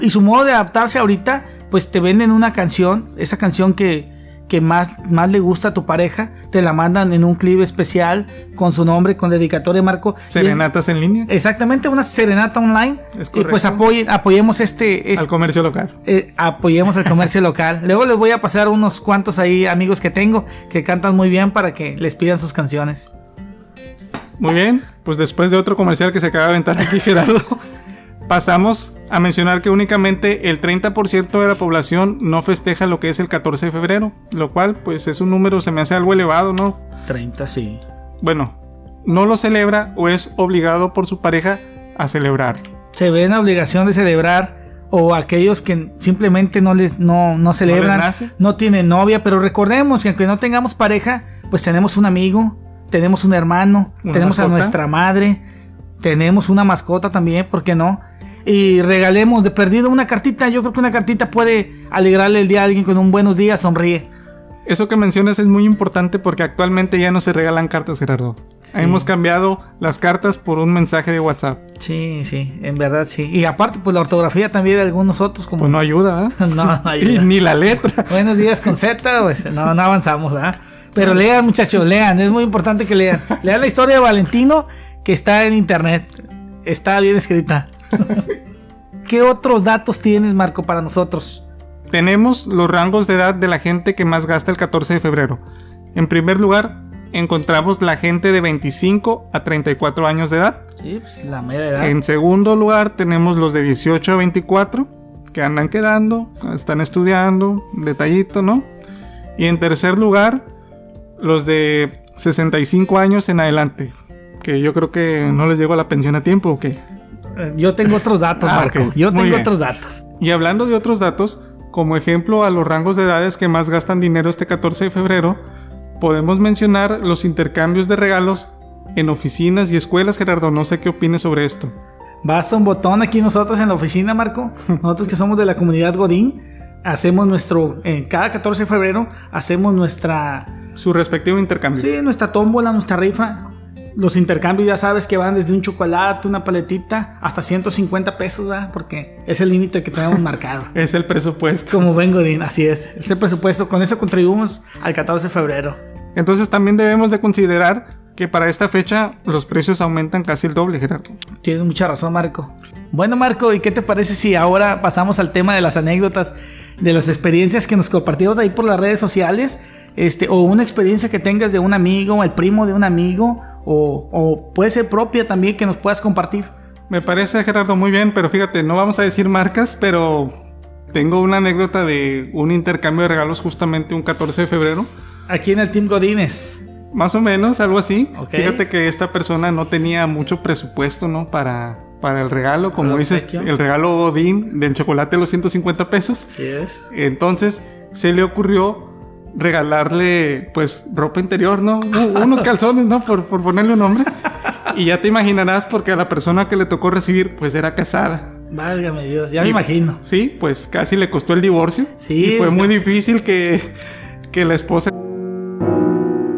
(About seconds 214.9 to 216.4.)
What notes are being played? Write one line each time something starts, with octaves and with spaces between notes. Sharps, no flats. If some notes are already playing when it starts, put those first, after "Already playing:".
Already playing: A#2 F#3 A#3 F4
A#2 F3 B3 D#4 F#4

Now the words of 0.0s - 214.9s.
y su modo de adaptarse ahorita, pues te venden una canción, esa canción que, que más, más le gusta a tu pareja, te la mandan en un clip especial con su nombre, con dedicatoria Marco. Es- Serenatas en línea exactamente, una serenata online. Es y pues apoyen, apoyemos este, este- al comercio local. eh, apoyemos al comercio local. Luego les voy a pasar unos cuantos ahí amigos que tengo que cantan muy bien para que les pidan sus canciones. Muy bien, pues después de otro comercial que se acaba de aventar aquí Gerardo, pasamos a mencionar que únicamente el 30% de la población no festeja lo que es el 14 de febrero, lo cual pues es un número, se me hace algo elevado, ¿no? 30, sí. Bueno, no lo celebra o es obligado por su pareja a celebrar. se ven la obligación de celebrar o aquellos que simplemente no les no, no celebran, no tienen novia, pero recordemos que aunque no tengamos pareja, pues tenemos un amigo, tenemos un hermano, ¿Una tenemos a nuestra madre, tenemos una mascota también, ¿por qué no? Y regalemos de perdido una cartita, yo creo que una cartita puede alegrarle el día a alguien con un buenos días, sonríe. Eso que mencionas es muy importante porque actualmente ya no se regalan cartas, Gerardo. Hemos cambiado las cartas por un mensaje de WhatsApp. Sí, sí, en verdad sí. Y aparte, pues la ortografía también de algunos otros como Pues no ayuda, ¿eh? no, no Y ayuda. ni la letra. Buenos días con Z, pues no, no avanzamos, ¿ah? Pero lean, muchachos, lean, es muy importante que lean. Lean la historia de Valentino que está en internet. Está bien escrita. ¿Qué otros datos tienes, Marco, para nosotros? Tenemos los rangos de edad de la gente que más gasta el 14 de febrero. En primer lugar, encontramos la gente de 25 a 34 años de edad. Sí, pues la media edad. En segundo lugar, tenemos los de 18 a 24 que andan quedando, están estudiando, detallito, ¿no? Y en tercer lugar, los de 65 años en adelante, que yo creo que no les llegó a la pensión a tiempo o qué. Yo tengo otros datos, Ah, Marco. Yo Muy tengo bien. otros datos. Y hablando de otros datos, como ejemplo a los rangos de edades que más gastan dinero este 14 de febrero, podemos mencionar los intercambios de regalos en oficinas y escuelas, Gerardo. No sé qué opines sobre esto. Basta un botón aquí nosotros en la oficina, Marco. Nosotros que somos de la comunidad Godín, hacemos nuestro, eh, cada 14 de febrero, hacemos nuestra Su respectivo intercambio. Sí, nuestra tómbola, nuestra rifa. Los intercambios ya sabes que van desde un chocolate, una paletita, hasta 150 pesos, ¿verdad? Porque es el límite que tenemos marcado. Es el presupuesto. Como ven, Godín, así es. Es el presupuesto. Con eso contribuimos al 14 de febrero. Entonces también debemos de considerar que para esta fecha los precios aumentan casi el doble, Gerardo. Tienes mucha razón, Marco. Bueno, Marco, ¿y qué te parece si ahora pasamos al tema de las anécdotas, de las experiencias que nos compartimos ahí por las redes sociales? Este, o una experiencia que tengas de un amigo, el primo de un amigo, o, o puede ser propia también que nos puedas compartir. Me parece, Gerardo, muy bien, pero fíjate, no vamos a decir marcas, pero tengo una anécdota de un intercambio de regalos justamente un 14 de febrero. Aquí en el Team Godines. Más o menos, algo así. Fíjate que esta persona no tenía mucho presupuesto, ¿no? Para, para el regalo, como el dices, obsequio. el regalo Godín del chocolate de los 150 pesos. Sí es. Entonces se le ocurrió regalarle, pues, ropa interior, ¿no? Unos calzones, ¿no? Por, por ponerle un nombre. Y ya te imaginarás porque a la persona que le tocó recibir, pues era casada. Válgame Dios, ya me Y- imagino. Sí, pues casi le costó el divorcio. Sí, Y fue muy difícil que, que la esposa